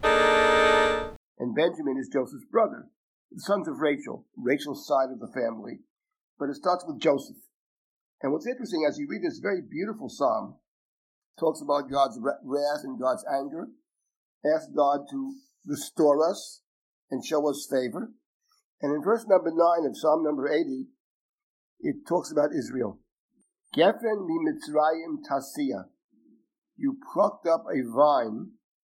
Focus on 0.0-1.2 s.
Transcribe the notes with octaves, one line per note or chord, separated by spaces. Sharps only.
A#3 D4 D#4 G#4 A4